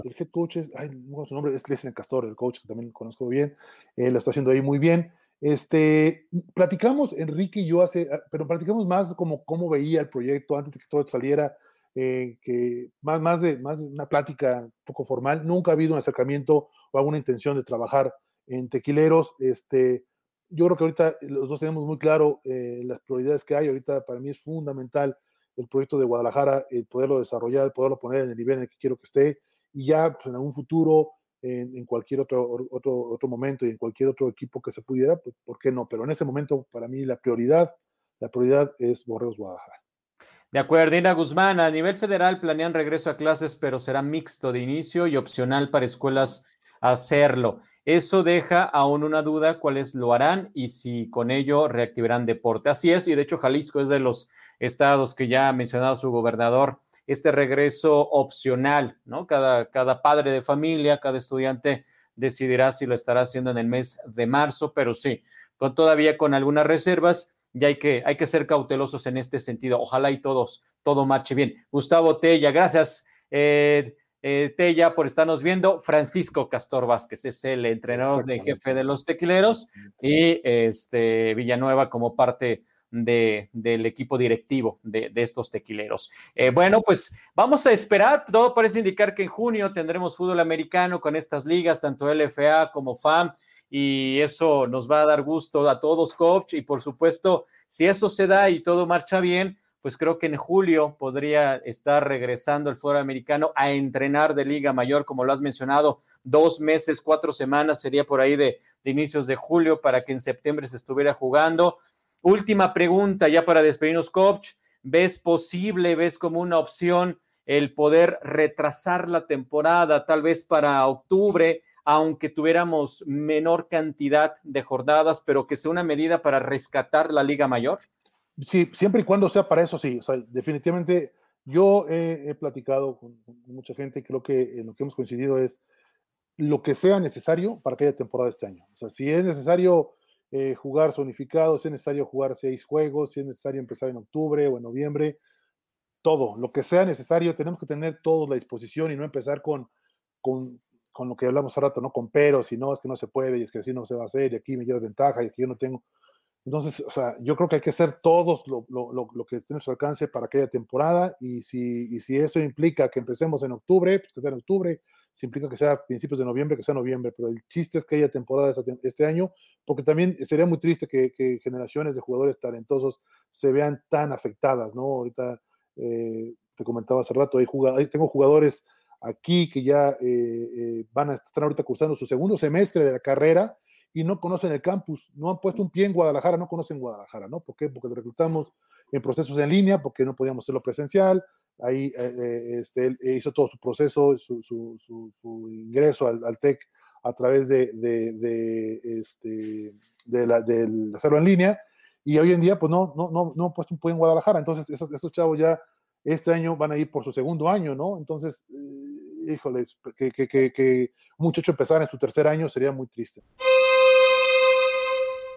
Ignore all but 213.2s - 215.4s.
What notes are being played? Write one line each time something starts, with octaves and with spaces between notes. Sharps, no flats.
C5 D#6